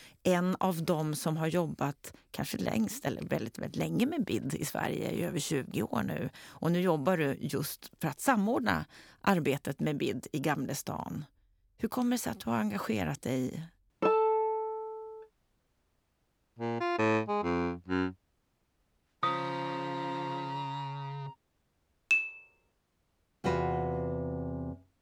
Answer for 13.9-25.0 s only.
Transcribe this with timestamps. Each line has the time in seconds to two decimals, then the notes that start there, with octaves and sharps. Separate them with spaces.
14.02 A4 A5
16.59 A#2
16.80 F4
16.98 A2
17.28 G#3
17.43 F2
17.88 F#2
19.23 C#3 F3 A#5 D#6
22.11 E7
23.44 E2 C3 F4 F#4 B4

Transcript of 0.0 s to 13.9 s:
En av dem som har jobbat kanske längst, eller väldigt, väldigt länge med BID i Sverige, i över 20 år nu. Och nu jobbar du just för att samordna arbetet med BID i Gamlestan. Hur kommer det sig att du har engagerat dig